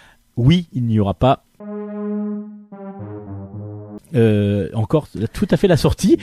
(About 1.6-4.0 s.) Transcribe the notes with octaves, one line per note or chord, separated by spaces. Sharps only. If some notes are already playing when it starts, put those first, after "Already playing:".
Already playing: G#3
G3
G#2
G2
G#2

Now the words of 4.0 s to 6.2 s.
euh, encore tout à fait la sortie.